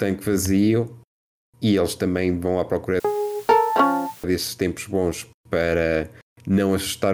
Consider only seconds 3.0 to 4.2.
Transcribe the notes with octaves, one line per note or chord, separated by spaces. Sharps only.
G#4
A4 A#4 A5
F3 A3 C#4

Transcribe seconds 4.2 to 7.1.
desses tempos bons para não assustar